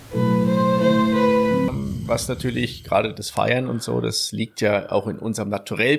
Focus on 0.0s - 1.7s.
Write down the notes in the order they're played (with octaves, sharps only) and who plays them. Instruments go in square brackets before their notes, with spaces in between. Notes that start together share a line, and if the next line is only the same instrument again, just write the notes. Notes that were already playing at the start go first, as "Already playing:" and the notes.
[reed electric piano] B2 F#3 A3 E4 A4 [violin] B4
[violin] C5
[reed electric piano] D3 A3 E4 [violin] C5
[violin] B4
[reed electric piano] D3 F#3 C4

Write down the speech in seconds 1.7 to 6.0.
Ähm, was natürlich gerade das Feiern und so, das liegt ja auch in unserem Naturell,